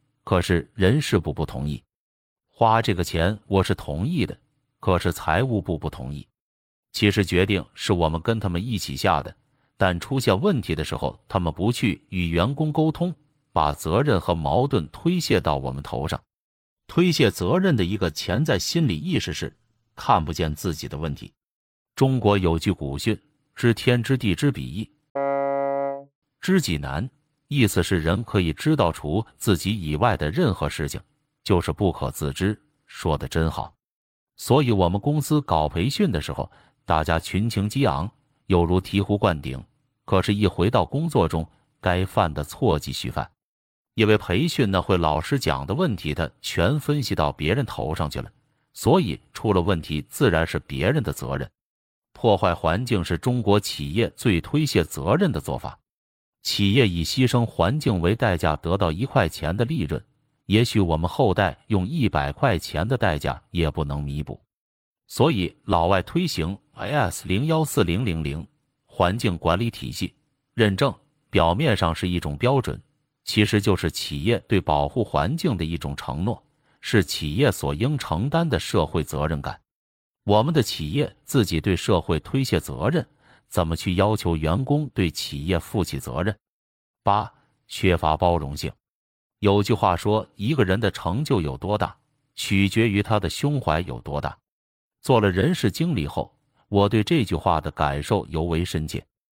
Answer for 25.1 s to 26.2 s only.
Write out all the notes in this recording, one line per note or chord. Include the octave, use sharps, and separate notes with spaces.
C#3